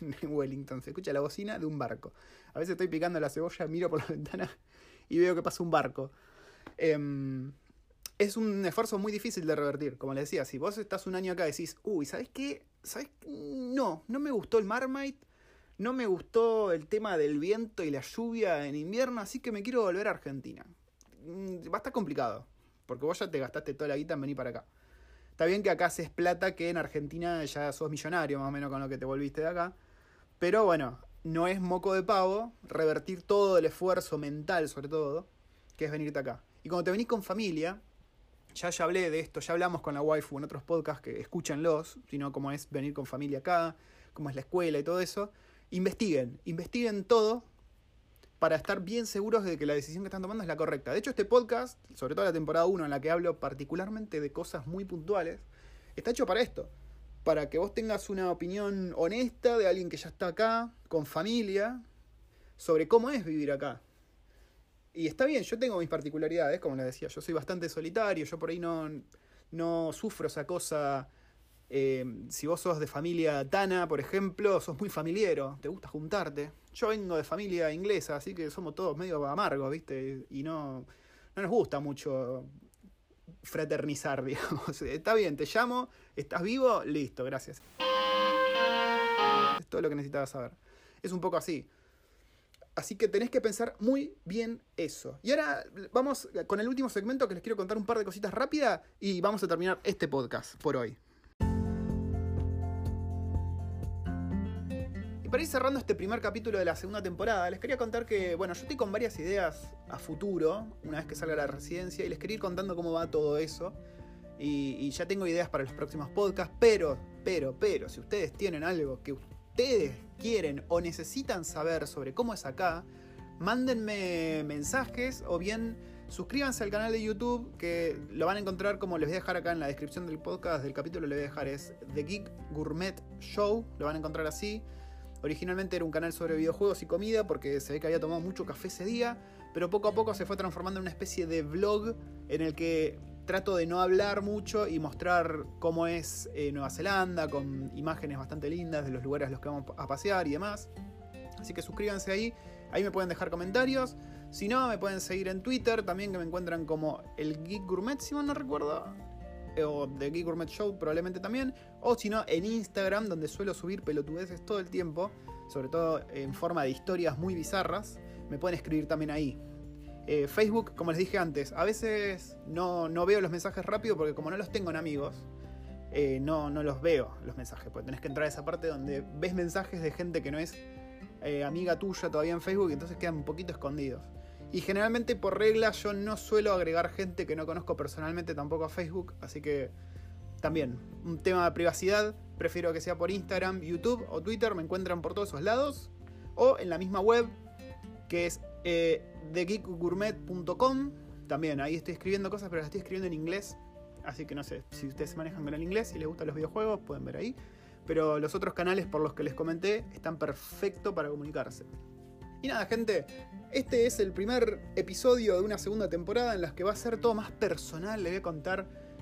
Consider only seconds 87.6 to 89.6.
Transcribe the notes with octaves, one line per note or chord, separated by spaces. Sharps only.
D#4 C5 C6
A#3 A#4
C#3 G#3 G#4